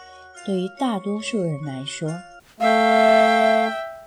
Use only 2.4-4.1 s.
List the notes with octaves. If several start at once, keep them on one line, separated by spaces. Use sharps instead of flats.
A3 E5 F5 G5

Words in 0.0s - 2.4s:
对于大多数人来说，